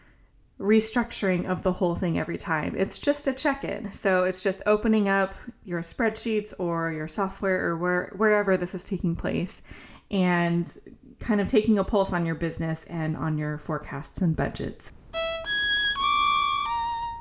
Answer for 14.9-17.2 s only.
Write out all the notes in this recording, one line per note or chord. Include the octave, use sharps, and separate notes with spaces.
E5
G#6
C#6 D6
A#5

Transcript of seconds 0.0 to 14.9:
restructuring of the whole thing every time. It's just a check in. So it's just opening up your spreadsheets or your software or where, wherever this is taking place and kind of taking a pulse on your business and on your forecasts and budgets